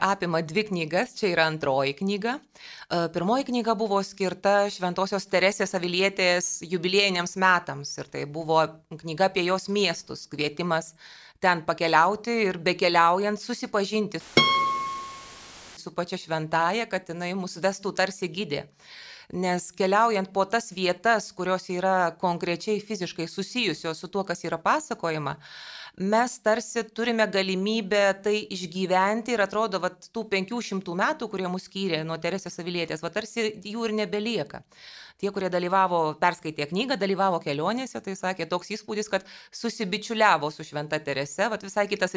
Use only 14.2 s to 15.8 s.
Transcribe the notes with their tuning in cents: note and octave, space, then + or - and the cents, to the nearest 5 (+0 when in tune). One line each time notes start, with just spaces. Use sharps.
C#6 -30